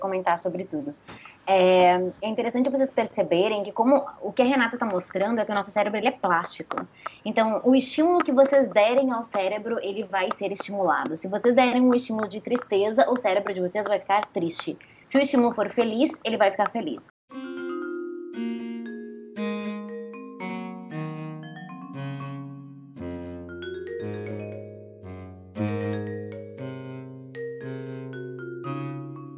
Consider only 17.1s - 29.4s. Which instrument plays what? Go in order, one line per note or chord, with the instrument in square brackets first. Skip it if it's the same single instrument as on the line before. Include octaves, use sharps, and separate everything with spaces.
[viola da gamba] C4 [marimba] C#4
[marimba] F4
F4
D#4
F4
[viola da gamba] A#3 [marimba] F#4
[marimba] G#4
[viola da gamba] G#3 [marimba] A#4
[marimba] A#4
C4
[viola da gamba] F#3 [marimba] A#3
[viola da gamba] D#3 [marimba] F#3
[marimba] F3
F#3
C4
C#4
[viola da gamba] C#3
[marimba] C#4
[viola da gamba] F2
[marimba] F4
F#4
G#4
A#4
[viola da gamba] G#2 [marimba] G#4
[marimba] G#4
C#5
D#5
C#5
[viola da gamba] F#2
[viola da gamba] G#2 [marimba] C5
[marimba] A#4
A#4
G#4
A#4
C#5
[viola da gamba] C3 [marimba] C#5
[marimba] A#4
[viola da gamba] C3 [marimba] G#4
[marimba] F#4
F4
[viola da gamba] C#3 [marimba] D#4
[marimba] C#4